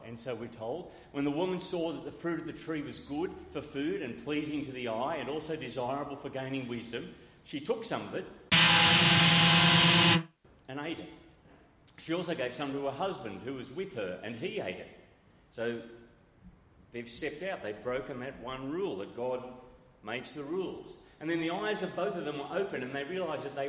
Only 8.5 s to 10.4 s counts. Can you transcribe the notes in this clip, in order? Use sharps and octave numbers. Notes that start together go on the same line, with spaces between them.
E3 F3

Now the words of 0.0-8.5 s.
And so we're told when the woman saw that the fruit of the tree was good for food and pleasing to the eye and also desirable for gaining wisdom, she took some of it